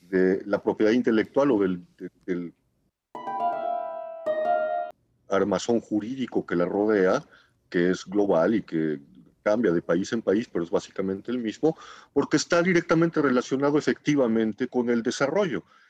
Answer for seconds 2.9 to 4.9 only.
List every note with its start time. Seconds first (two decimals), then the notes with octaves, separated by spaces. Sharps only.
3.15 B5
3.27 G5
3.40 F5
3.52 E5
4.26 D#5
4.45 F5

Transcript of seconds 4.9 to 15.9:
armazón jurídico que la rodea, que es global y que cambia de país en país, pero es básicamente el mismo, porque está directamente relacionado efectivamente con el desarrollo.